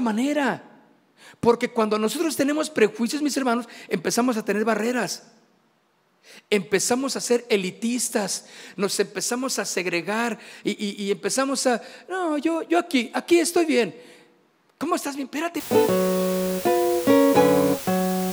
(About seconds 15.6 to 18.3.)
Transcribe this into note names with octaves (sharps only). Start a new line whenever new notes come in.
B3 D4 A4
F#3
F4 B4
C#4 A#4
F#2 D3 C#4 B4 G#5
F#3